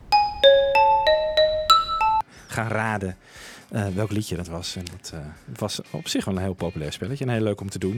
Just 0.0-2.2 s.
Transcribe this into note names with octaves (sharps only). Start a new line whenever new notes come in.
G#5
C#5
A5
D#5
D#5
E6
A5